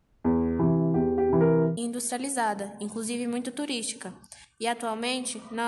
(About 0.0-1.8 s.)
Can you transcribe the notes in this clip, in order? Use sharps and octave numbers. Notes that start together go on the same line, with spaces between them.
E2
C3 E3
E2 G4
G4
C3 E3
A#4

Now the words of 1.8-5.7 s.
industrializada, inclusive muito turística. E atualmente não